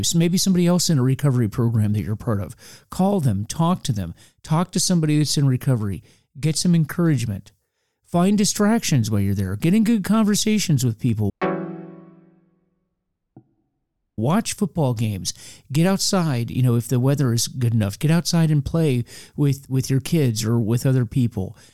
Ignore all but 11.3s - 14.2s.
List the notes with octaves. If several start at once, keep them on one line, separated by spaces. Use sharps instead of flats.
E3 F#3 G3 C#4 F#4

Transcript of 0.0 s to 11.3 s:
So maybe somebody else in a recovery program that you're part of. Call them, talk to them, talk to somebody that's in recovery, get some encouragement. Find distractions while you're there. Get in good conversations with people.